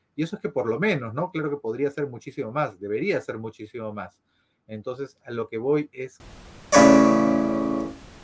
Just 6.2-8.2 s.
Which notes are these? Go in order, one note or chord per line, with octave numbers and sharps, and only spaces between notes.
A1 C#3 B4 C#5 D5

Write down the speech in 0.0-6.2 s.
Y eso es que por lo menos, ¿no? Claro que podría ser muchísimo más, debería ser muchísimo más. Entonces, a lo que voy es